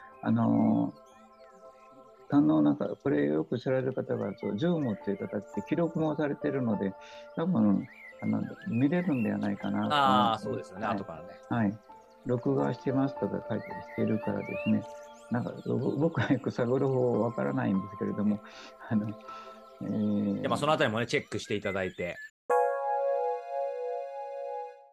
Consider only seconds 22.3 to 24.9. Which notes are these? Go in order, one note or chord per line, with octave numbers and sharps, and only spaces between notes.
B4 C#5 F5 G#5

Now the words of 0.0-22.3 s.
あの、なんか、これよく知られる方が、そう、 Zoom っていう形で記録もされてるので、多分、あの、見れるんではないかなと。ああ、そうですよね、はい後からね。はい。録画してますとか書いてしてるからですね。なんか、ぼ僕はよく探る方わからないんですけれども、あの、えーで、まあ、そのあたりもね、チェックしていただいて。